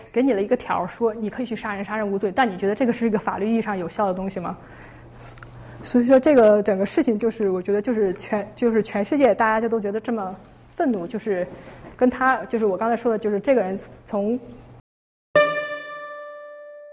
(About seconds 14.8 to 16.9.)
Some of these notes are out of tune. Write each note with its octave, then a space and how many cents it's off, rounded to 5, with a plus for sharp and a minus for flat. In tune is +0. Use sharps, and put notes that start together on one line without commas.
D5 +5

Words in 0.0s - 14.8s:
给你了一个条说你可以去杀人，杀人无罪，但你觉得这个是一个法律意义上有效的东西吗？所以说这个整个事情就是我觉得就是全就是全世界大家就都觉得这么愤怒，就是跟他就是我刚才说的就是这个人从。